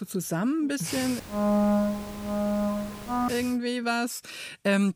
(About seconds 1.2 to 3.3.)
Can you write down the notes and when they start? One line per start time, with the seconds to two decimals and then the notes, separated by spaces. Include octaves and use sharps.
1.26 G#3
2.17 G#3
3.07 B3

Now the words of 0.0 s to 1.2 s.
so zusammen ein bisschen